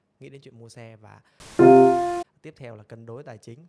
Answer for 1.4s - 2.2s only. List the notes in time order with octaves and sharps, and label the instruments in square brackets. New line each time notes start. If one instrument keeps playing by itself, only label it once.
[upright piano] C3 F4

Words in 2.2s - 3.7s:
tiếp theo là cân đối tài chính.